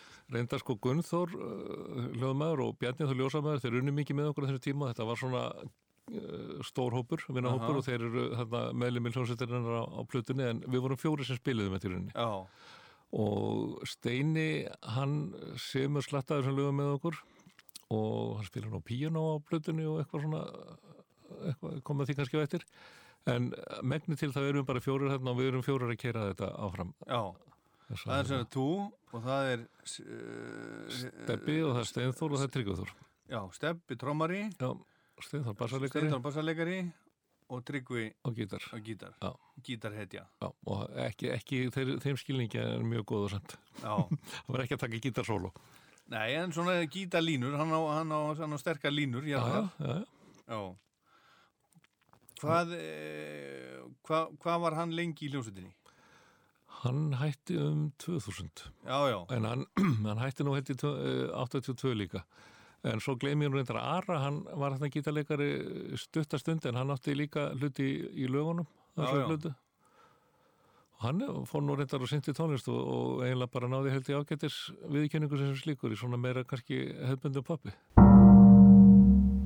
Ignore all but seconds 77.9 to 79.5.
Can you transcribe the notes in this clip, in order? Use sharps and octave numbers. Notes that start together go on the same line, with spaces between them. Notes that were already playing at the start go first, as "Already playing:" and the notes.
C#2 A#2 F#3 G3